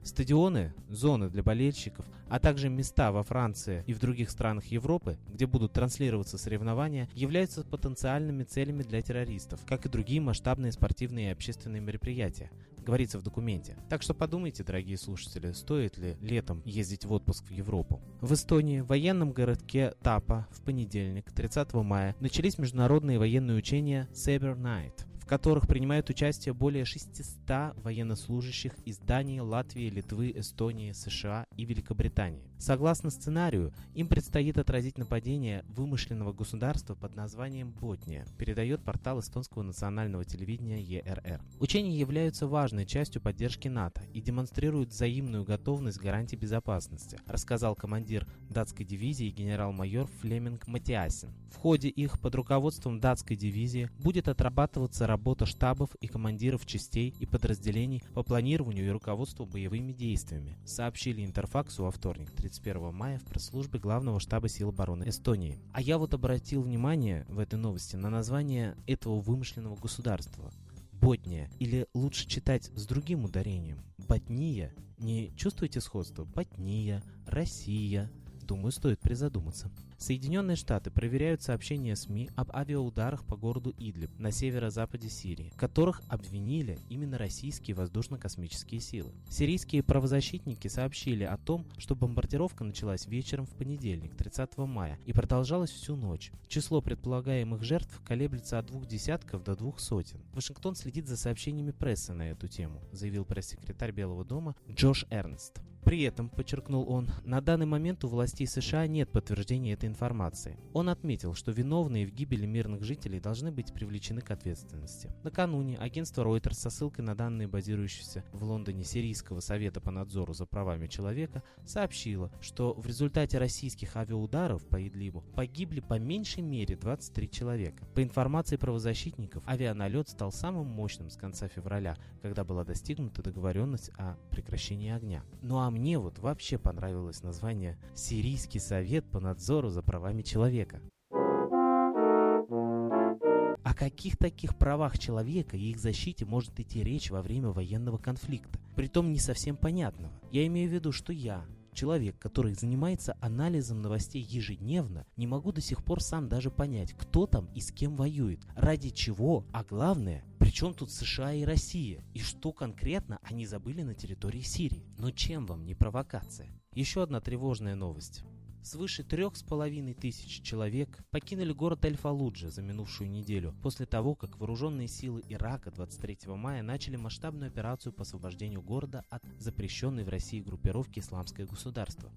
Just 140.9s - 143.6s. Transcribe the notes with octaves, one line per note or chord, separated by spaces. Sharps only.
C#2 F#2 C3 G#4 B4
C4 F4
A3 D#4 F#4 A4 A#4
A#2
A2 A3 C#4 E4 F4 G4
B1 D4 D#4 A#4